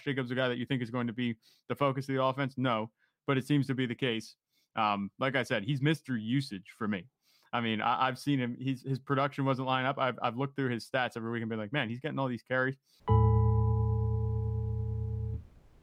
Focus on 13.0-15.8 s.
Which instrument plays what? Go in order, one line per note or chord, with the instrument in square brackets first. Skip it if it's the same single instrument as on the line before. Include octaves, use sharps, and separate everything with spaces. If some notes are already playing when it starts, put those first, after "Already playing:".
[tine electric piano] D#2 A2 G#3 A4 G#5 B5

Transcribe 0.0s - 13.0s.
Jacobs a guy that you think is going to be the focus of the offense? No, but it seems to be the case. Um, like I said, he's Mr. Usage for me. I mean, I, have seen him. He's his production wasn't lining up. I've I've looked through his stats every week and been like, man, he's getting all these carries